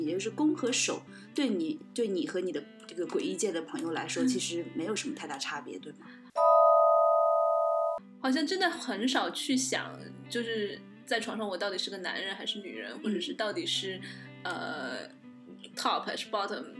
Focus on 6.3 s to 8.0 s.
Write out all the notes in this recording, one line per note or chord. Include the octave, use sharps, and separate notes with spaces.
D5 E5 F5 A5 B5 D#6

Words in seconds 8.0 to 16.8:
好像真的很少去想，就是。在床上，我到底是个男人还是女人，或者是到底是呃 top 还是 bottom，